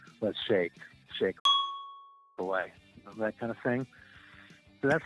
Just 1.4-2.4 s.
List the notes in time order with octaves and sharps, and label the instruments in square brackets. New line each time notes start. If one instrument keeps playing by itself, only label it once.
[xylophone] C#6